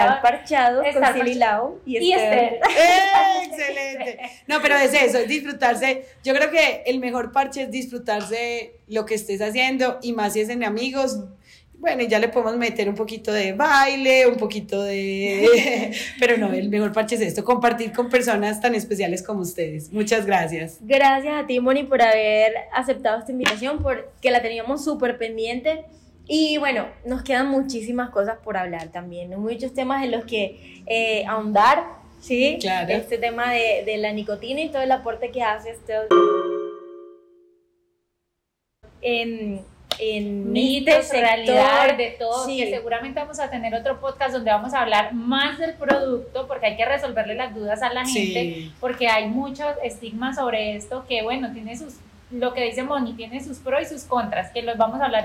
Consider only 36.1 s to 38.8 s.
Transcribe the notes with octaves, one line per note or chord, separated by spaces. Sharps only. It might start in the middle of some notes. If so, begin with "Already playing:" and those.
F4 G4 G#4 C#5 C#6